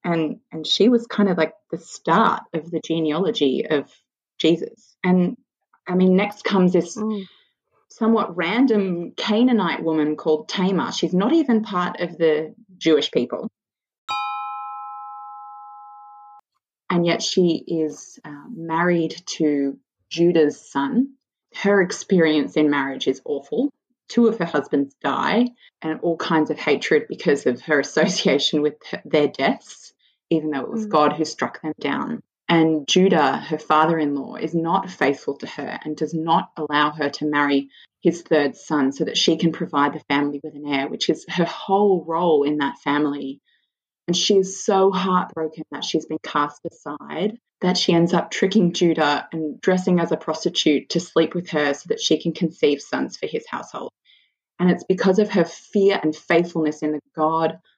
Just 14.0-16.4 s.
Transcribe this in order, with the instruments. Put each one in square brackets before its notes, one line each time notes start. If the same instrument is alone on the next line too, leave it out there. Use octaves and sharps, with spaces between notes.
[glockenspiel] G#5 C6 E6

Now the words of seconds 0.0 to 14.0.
And and she was kind of like the start of the genealogy of Jesus. And I mean, next comes this mm somewhat random Canaanite woman called Tamar. She's not even part of the Jewish people.